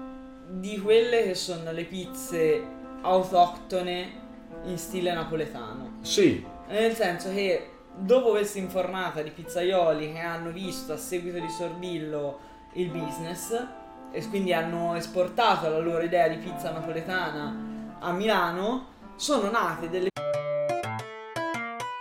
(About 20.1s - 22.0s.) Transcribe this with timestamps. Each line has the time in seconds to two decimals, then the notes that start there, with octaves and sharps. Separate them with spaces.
20.16 D3
20.34 D3
20.69 F4
20.83 A2
20.99 A3
21.36 E4
21.54 A#3
21.80 B4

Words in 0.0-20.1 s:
di quelle che sono le pizze autoctone in stile napoletano. Sì, Nel senso che dopo questa infornata di pizzaioli che hanno visto a seguito di Sorbillo il business e quindi hanno esportato la loro idea di pizza napoletana a Milano, sono nate delle